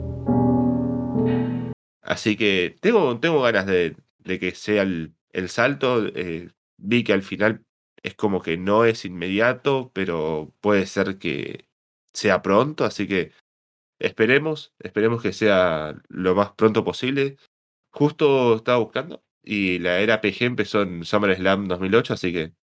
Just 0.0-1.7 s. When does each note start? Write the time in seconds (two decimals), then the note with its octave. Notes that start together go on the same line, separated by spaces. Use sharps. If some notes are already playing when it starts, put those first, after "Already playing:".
Already playing: E1 E2 B2 G3 C#4
0.26 E1 E2 B2 G3 C#4
1.14 E2 B2 A3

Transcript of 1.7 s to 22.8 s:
Así que tengo, tengo ganas de, de que sea el, el salto. Eh, vi que al final es como que no es inmediato, pero puede ser que, sea pronto, así que esperemos, esperemos que sea lo más pronto posible. Justo estaba buscando y la era PG empezó en SummerSlam 2008, así que